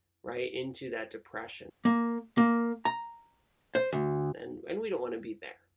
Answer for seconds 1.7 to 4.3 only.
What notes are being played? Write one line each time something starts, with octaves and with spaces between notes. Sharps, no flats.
A#3
A#3
A#5
C5
D2